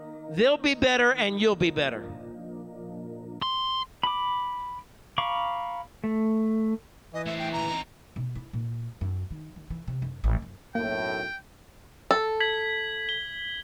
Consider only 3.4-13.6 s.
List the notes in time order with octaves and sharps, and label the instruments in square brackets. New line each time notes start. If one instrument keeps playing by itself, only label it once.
[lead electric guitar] C6
[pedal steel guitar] B5 D6
F5 A#5 B5 C#6 D6
A3
[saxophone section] E3 [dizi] D#5
[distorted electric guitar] A2 C5 [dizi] E5
[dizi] G5
[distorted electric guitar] D2 A#2 [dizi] A#5
[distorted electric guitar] C4 D#4
[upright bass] B2
E4
A#2
F#2
D#3
D#3
E3
C3
F#2
A1
F#2
[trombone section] B1 F#2 A2 [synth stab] A#3 [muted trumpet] G5
[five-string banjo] A4
[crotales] G#6 B6 F#7
G7